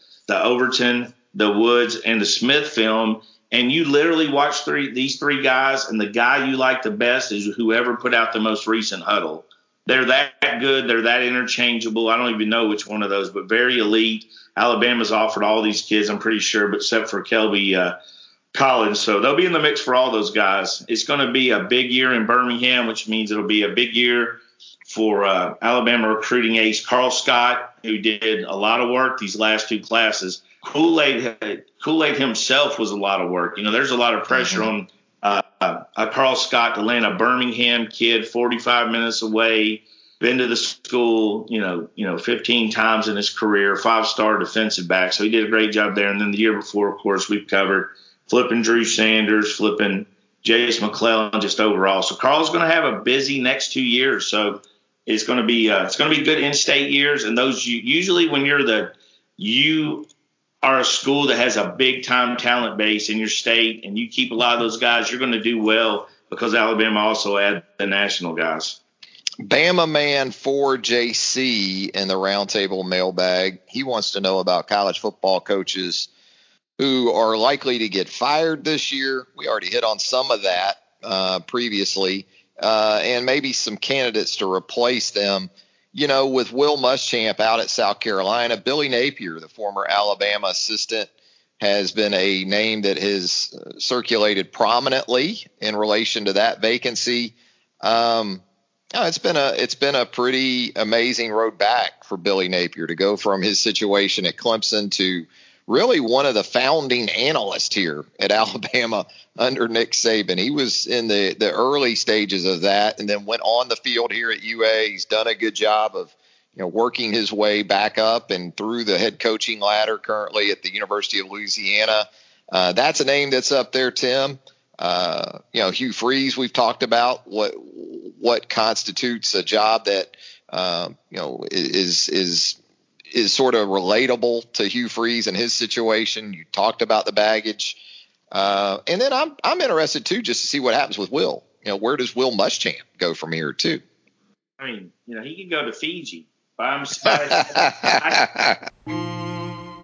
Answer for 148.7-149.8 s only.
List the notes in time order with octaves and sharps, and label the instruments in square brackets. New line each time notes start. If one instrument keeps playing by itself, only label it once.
[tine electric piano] A#2 [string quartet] F3 C6 [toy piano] D#4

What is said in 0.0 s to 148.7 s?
the Overton, the Woods, and the Smith film and you literally watch three these three guys, and the guy you like the best is whoever put out the most recent huddle. They're that good. They're that interchangeable. I don't even know which one of those, but very elite. Alabama's offered all these kids, I'm pretty sure, but except for Kelby uh, Collins. So they'll be in the mix for all those guys. It's going to be a big year in Birmingham, which means it'll be a big year for uh, Alabama recruiting ace Karl Scott, who did a lot of work these last two classes. Kool Aid Kool Aid himself was a lot of work. You know, there's a lot of pressure mm-hmm. on uh, uh, Karl Scott to land a Birmingham kid 45 minutes away, been to the school, you know, you know, 15 times in his career, five star defensive back. So he did a great job there. And then the year before, of course, we've covered flipping Drew Sanders, flipping Jase McClellan, just overall. So Karl's going to have a busy next two years. So it's going to be uh, it's going to be good in-state years, and those usually when you're the you are a school that has a big time talent base in your state and you keep a lot of those guys, you're going to do well because Alabama also add the national guys. Bama man for JC in the roundtable mailbag. He wants to know about college football coaches who are likely to get fired this year. We already hit on some of that uh, previously, uh, and maybe some candidates to replace them you know, with Will Muschamp out at South Carolina, Billy Napier, the former Alabama assistant, has been a name that has uh, circulated prominently in relation to that vacancy. Um, it's been a it's been a pretty amazing road back for Billy Napier to go from his situation at Clemson to really one of the founding analysts here at Alabama under Nick Saban. He was in the, the early stages of that and then went on the field here at UA. He's done a good job of you know working his way back up and through the head coaching ladder currently at the University of Louisiana. Uh, that's a name that's up there, Tim. Uh, you know, Hugh Freeze, we've talked about what what constitutes a job that uh, you know, is is is sort of relatable to Hugh Freeze and his situation. You talked about the baggage, uh, and then I'm I'm interested too just to see what happens with Will. You know, where does Will Muschamp go from here too? I mean, you know, he could go to Fiji by himself.